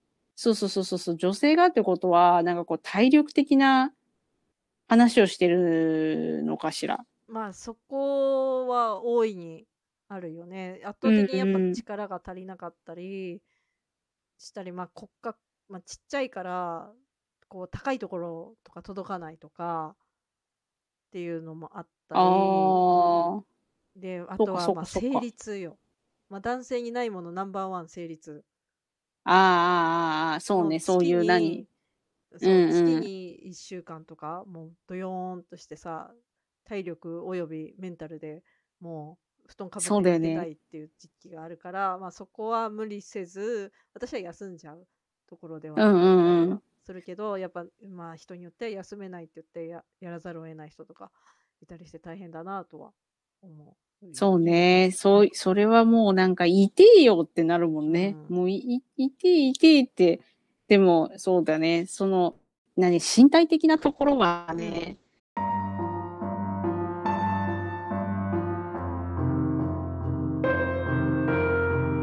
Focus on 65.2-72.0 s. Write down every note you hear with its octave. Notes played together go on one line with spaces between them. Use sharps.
G2 A#5
F3
G2
F3
G2 A5
F3
G2
F3
F2
C3 D#3
F2
C3 D#3
F2 C5
C3 D#3
F2 A#4
C3 D#3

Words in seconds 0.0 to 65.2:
そうそうそうそうそう、女性がってことは、なんかこう、体力的な話をしてるのかしら。まあそこは大いにあるよね。圧倒的にやっうんうんぱ力が足りなかったりしたり、まあ骨格、まあ、ちっちゃいからこう高いところとか届かないとかっていうのもあったりああ。であそうかとはまあそうかそうか成立よ。まあ、男性にないものナンバーワン成立。ああ、ああ、ああ、そうね、そういう何。そううんうん月に1週間とかもうドヨーンとしてさ 体力およびメンタルでもう布団かぶってそうだよね寝たいっていう時期があるから、まあ、そこは無理せず私は休んじゃうところではうんうんするけど、やっぱまあ人によっては休めないって言ってややらざるを得ない人とかいたりして大変だなとは思う。そうね。そう、それはもうなんか、いてよってなるもんね。うんもうい、いて、いてって。でも、そうだね。その、何、身体的なところはね、